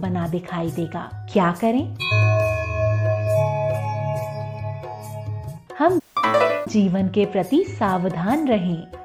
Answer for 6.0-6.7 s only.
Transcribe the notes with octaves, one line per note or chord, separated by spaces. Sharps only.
D6
A2 B5 E6
D5
B4 E5
D4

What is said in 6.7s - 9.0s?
जीवन के प्रति सावधान रहें।